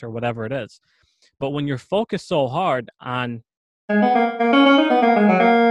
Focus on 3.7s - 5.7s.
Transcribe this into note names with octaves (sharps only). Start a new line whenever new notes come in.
G#3
B3
A#3
A#3
C#4
C#4
D#4
B3
A#3
G#3
F#3
A#3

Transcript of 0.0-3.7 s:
or whatever it is but when you're focused so hard on